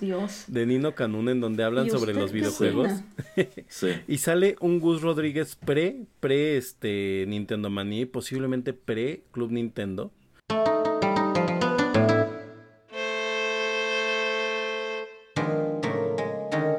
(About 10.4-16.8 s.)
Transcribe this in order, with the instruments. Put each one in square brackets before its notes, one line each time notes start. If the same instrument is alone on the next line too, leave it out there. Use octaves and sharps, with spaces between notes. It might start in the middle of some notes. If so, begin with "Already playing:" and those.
[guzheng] A3
D#4
D#4
G3
D#4
F3
F3
B3
D4
A2
E4
[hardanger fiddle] A3 C5
[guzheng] D#3 F3 G#3 B3 D4 C5
A2 C#3 F3 F#3 A3 A#3
G#3
D3 D#3 G#3 C#4 D#4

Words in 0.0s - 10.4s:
Dios. De Nino Canún en donde hablan sobre los videojuegos. sí. Y sale un Gus Rodríguez pre, pre este Nintendo Mania, posiblemente pre Club Nintendo.